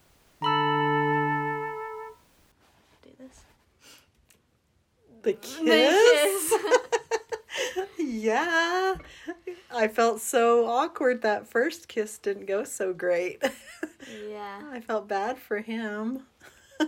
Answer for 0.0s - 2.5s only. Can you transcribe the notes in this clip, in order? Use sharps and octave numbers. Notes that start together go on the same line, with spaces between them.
D3 A4 A#5 B5 E6